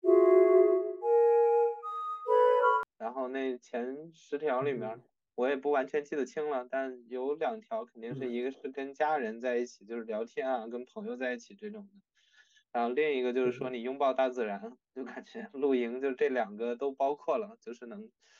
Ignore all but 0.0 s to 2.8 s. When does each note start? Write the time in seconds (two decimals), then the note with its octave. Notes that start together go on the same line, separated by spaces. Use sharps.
0.04 F4 F#4 G#4 E5
1.01 A#4 G#5
1.83 D#6
2.28 A4 B4 C#5 B5
2.62 B5 C#6 F6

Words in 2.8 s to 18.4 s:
然后那前十条里面，我也不完全记得清了，但有两条肯定是一个是跟家人在一起，就是聊天啊，跟朋友在一起这种的。然后另一个就是说，你拥抱大自然，就感觉露营就这两个都包括了，就是能，